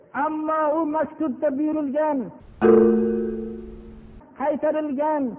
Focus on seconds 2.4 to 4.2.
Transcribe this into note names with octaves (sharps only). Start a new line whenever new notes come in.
A3 F4 F#4 A4 A#4